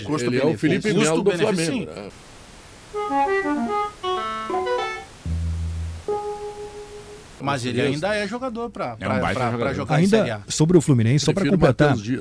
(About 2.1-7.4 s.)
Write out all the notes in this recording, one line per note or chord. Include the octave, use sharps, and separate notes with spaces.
G#4
C#4
G4
D4
A#3
G#4
F#4
A3
F#4 F#5
B4
A4 G5
E2
G#4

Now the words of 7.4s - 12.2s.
mas ele Isso. ainda é jogador para É um jogar em Série A. Ainda sobre o Fluminense, só para completar